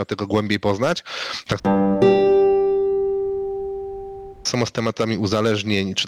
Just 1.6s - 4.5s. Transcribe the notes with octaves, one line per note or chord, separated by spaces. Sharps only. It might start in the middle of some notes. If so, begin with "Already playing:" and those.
G2
G4